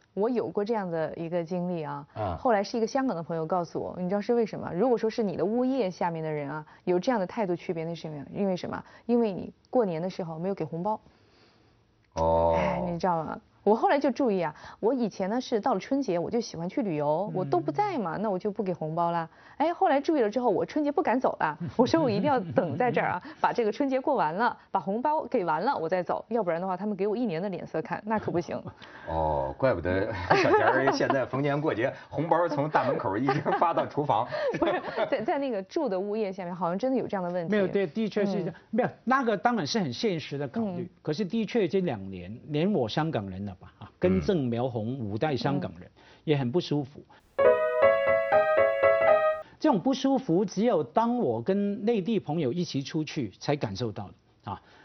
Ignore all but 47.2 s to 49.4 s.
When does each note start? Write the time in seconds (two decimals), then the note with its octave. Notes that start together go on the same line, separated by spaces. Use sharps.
47.39 C#5
47.45 B4 D#5
47.82 C#5 E5
48.07 C#5 E5
48.32 D#5 G5
48.57 C#5 E5
48.83 C#5 E5
49.01 E5
49.07 D#5 G5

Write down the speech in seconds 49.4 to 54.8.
这种不舒服，只有当我跟内地朋友一起出去才感受到的啊。